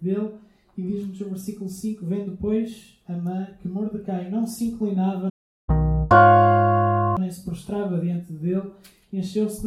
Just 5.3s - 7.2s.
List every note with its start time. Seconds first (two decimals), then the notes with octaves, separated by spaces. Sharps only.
5.69 B1 D#3
6.11 G#2 F4 C#5 F#5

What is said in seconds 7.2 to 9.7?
nem se prostrava diante dele, encheu-se